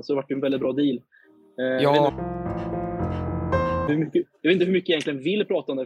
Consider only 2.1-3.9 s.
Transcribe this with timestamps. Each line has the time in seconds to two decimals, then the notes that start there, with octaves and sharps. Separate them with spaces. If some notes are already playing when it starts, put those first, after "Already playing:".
Already playing: C2
2.18 F3
2.46 A1
2.73 F3
2.99 F1
3.26 E3
3.52 E2 C5 C6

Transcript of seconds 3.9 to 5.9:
vet inte mycket, jag vet inte hur mycket jag egentligen vill prata om det.